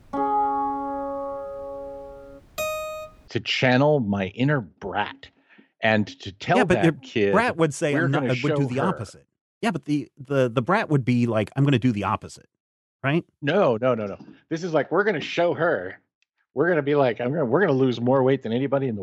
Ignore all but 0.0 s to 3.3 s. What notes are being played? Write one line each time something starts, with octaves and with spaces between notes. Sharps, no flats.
C#4 G#4
D#5